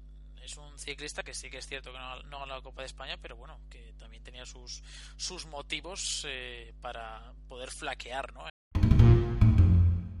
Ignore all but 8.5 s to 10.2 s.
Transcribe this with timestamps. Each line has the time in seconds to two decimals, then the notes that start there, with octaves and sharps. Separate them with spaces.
8.75 F2
8.83 A#2
8.91 C3
8.99 A#2
9.41 A2
9.58 F2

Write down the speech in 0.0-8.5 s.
es un ciclista que sí que es cierto que no, ha ganado la Copa de España, pero bueno, que también tenía sus, sus motivos eh, para poder flaquear ¿no?